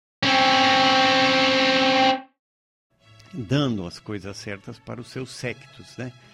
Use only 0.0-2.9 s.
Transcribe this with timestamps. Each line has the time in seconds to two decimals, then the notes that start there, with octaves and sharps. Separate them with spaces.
0.23 C4 C#4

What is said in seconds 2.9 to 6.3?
dando as coisas certas para os seus sectos, né?